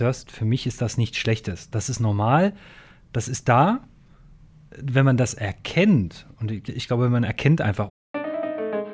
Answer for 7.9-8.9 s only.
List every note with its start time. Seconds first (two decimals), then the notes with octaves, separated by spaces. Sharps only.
8.14 D4
8.24 D#4
8.33 E4
8.43 D#4
8.58 A3
8.73 G#3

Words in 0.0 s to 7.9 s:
hörst, für mich ist das nichts Schlechtes. Das ist normal, das ist da. Wenn man das erkennt, und ich, ich glaube, wenn man erkennt einfach,